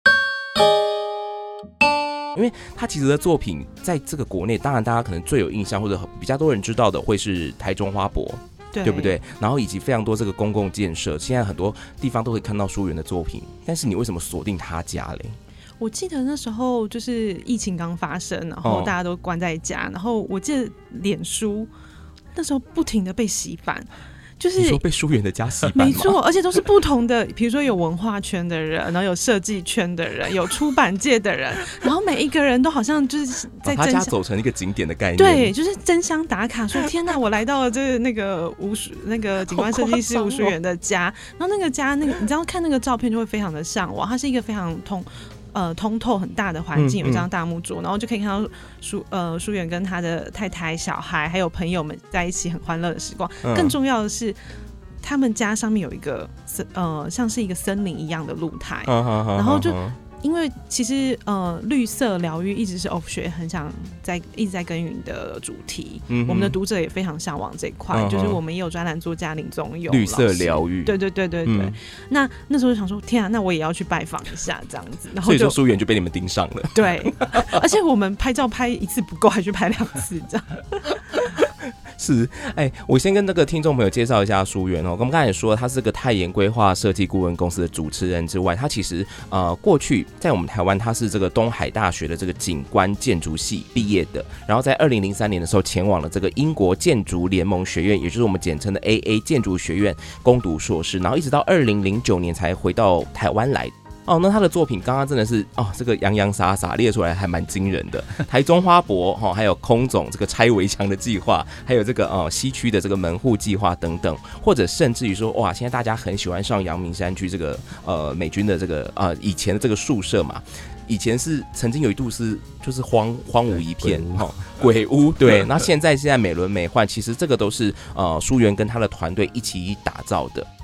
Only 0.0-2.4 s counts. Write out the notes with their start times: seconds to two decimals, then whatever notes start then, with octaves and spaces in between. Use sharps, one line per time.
0.06 C#5 G6
0.56 G#4 D5 D#5
1.81 D4 E7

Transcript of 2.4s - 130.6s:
因为他其实的作品在这个国内，当然大家可能最有印象或者比较多人知道的，会是台中花博，对，对不对？然后以及非常多这个公共建设，现在很多地方都可以看到书媛的作品。但是你为什么锁定他家嘞？我记得那时候就是疫情刚发生，然后大家都关在家，哦、然后我记得脸书那时候不停的被洗版。就是说被疏远的家洗版，没错，而且都是不同的，比如说有文化圈的人，然后有设计圈的人，有出版界的人，然后每一个人都好像就是在把他家走成一个景点的概念，对，就是争相打卡，说天哪，我来到了这个那个吴淑那个景观设计师吴淑媛的家，然后那个家那个你知道看那个照片就会非常的向往，它是一个非常通。呃，通透很大的环境，有一张大木桌，嗯嗯，然后就可以看到舒呃舒远跟他的太太、小孩还有朋友们在一起很欢乐的时光。嗯、更重要的是，他们家上面有一个森呃，像是一个森林一样的露台，然后就。因为其实呃，绿色疗愈一直是 Off 学很想 在一直在耕耘的主题。嗯，我们的读者也非常向往这一块，嗯、就是我们也有专栏作家林宗佑绿色疗愈，对对对对对。嗯、那那时候就想说，天啊，那我也要去拜访一下这样子。然后所以说，淑媛就被你们盯上了。对，而且我们拍照拍一次不够，还去拍两次这样。是，哎、我先跟那个听众朋友介绍一下淑媛哦。我们刚才也说，他是个泰妍规划设计顾问公司的主持人之外，他其实呃过去在我们台湾，他是这个东海大学的这个景观建筑系毕业的，然后在二零零三年的时候前往了这个英国建筑联盟学院，也就是我们简称的 AA 建筑学院攻读硕士，然后一直到二零零九年才回到台湾来。哦，那他的作品刚刚真的是哦，这个洋洋洒洒列出来还蛮惊人的。台中花博哈，还有空总这个拆围墙的计划，还有这个哦西区的这个门户计划等等，或者甚至于说哇，现在大家很喜欢上阳明山区这个呃美军的这个呃以前的这个宿舍嘛，以前是曾经有一度是就是荒荒芜一片哈鬼屋对， 那现在现在美轮美奂，其实这个都是呃淑媛跟他的团队一起打造的。